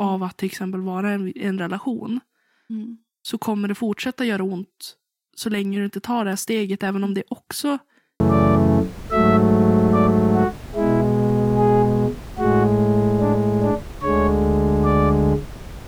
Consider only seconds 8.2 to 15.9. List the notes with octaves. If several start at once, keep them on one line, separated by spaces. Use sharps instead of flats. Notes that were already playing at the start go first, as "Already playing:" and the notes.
Already playing: F#2 C#3 E3 A3
D5
G#2 F#3 A3 E5
D5
F#4
B2 G#3 E4
G#4
A2 G#3 F#4
D4
D4
D2 D3 G#3 C#5
D5